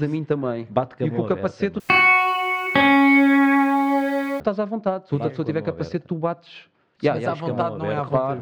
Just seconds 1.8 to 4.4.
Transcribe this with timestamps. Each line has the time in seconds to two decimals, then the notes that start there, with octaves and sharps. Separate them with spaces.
1.90 F#4
2.76 C#4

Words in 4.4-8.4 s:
estás à vontade, se outra Bate pessoa com a tiver mão capacete, aberta. tu bates. Mas Yeah, à yeah, que é vontade uma não é claro.